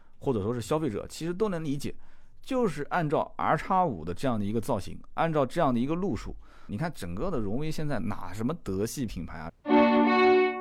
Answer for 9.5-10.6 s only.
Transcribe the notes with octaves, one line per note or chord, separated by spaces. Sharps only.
A#3 D4 F#4
F#4